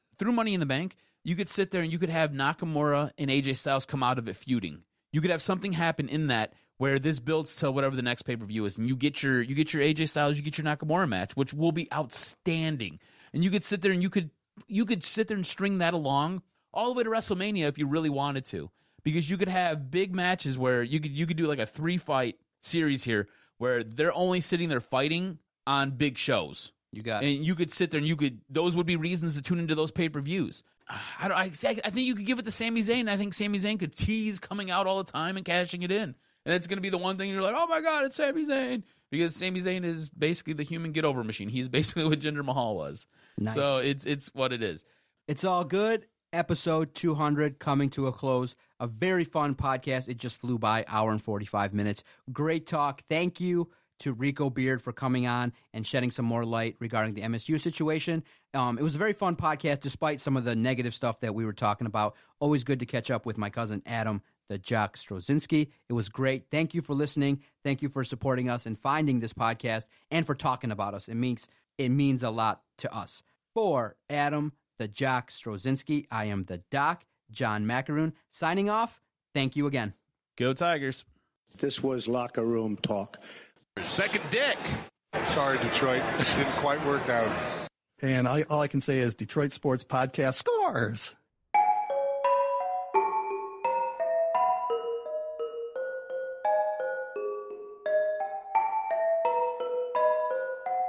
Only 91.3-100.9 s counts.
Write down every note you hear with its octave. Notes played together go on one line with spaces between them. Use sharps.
F#5 G#5
C#5
C#5 B5
F#5
G4 A5
G4
C5 A#5
E5
F#5 B5
A#4
D#5
A#4
C5
C5
D#5 G#5
C5
G#4
G#4
D#5
G5
G5 A5
E5
B4 A#5
B4
D#5 B5
C5
F#5